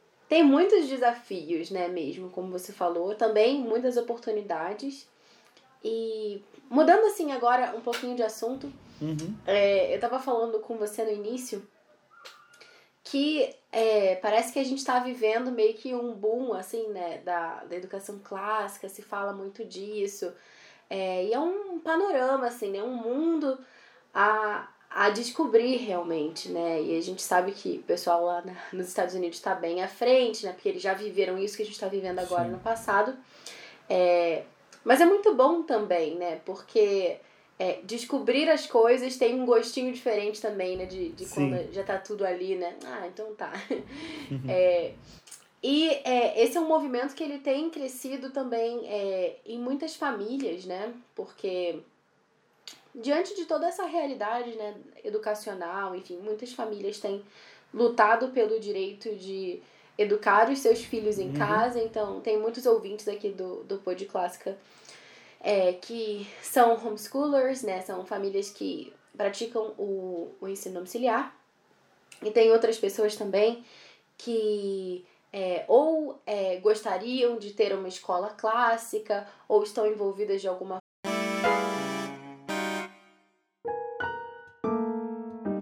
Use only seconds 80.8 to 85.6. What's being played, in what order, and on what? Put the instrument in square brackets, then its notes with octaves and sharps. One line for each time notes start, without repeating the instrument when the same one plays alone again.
[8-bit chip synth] G3 E4 D5 [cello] A3 A4
[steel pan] G#4 B4 F5
[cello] C#3
[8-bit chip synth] G3 D#4 G5 [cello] F4 F#4
[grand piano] A#4 B4 G#5
[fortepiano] A#5 F#6
[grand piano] A3 A#3 [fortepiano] D6
[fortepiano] G3 D#4